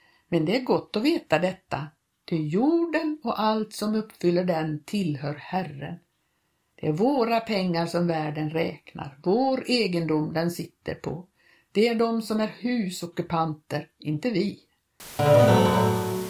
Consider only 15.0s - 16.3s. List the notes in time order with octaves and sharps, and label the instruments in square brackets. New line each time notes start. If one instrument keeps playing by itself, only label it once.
[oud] D3
C#3
B2
[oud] A2 [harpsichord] B3
[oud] G#2 [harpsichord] F#3 A3
[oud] F#2
A2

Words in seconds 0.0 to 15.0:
Men det är gott att veta detta, ty jorden och allt som uppfyller den tillhör Herren. Det är våra pengar som världen räknar, vår egendom den sitter på. Det är de som är husockupanter, inte vi.